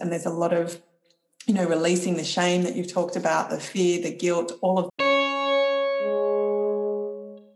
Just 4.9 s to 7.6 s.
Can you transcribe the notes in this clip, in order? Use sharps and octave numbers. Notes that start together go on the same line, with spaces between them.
C#4 C#5
G#3